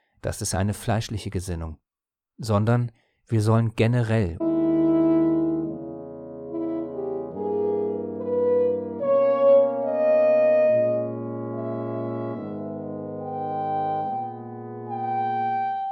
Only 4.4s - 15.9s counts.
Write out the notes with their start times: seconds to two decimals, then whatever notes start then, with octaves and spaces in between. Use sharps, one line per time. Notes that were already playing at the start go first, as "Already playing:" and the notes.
Already playing: D#2 D#3 G#3 E4
5.65 E2 C#3 G#3
6.50 E4
6.92 G4
7.33 G2 E3 A#3 G#4
8.17 B4
9.01 B2 A#3 C#4 C#5
9.84 D#5
10.68 A#2 G#3 C#4
11.52 E5
12.36 G#2 D#3 G#3 B3
13.20 G5
14.04 A#2 G#3 B3
14.87 G5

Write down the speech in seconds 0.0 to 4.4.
das ist eine fleischliche Gesinnung, sondern wir sollen generell